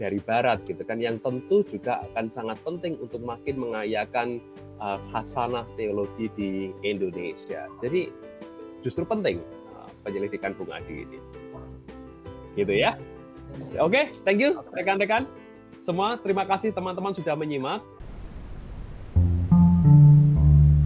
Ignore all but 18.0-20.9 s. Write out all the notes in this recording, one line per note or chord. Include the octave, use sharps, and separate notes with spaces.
F2
F3
D3
D2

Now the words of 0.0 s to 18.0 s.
dari barat gitu kan. Yang tentu juga akan sangat penting untuk makin mengayakan uh, khasanah teologi di Indonesia. Jadi justru penting uh, penyelidikan Bung Adi ini. Gitu ya. Oke, thank you rekan-rekan. Semua terima kasih teman-teman sudah menyimak